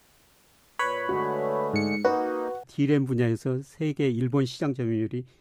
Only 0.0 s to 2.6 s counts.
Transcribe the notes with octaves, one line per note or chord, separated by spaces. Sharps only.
A#2 B4 C#5 B5
D3 G#3 A3 F#4
G#2 C#7
A#3 D#4 F#4 B4